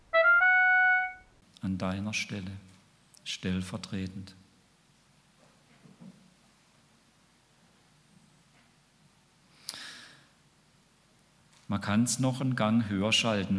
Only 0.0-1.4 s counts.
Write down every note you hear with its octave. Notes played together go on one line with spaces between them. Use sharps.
E5
F5
F#5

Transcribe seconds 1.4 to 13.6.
an deiner Stelle, stellvertretend. Man kann es noch einen Gang höher schalten,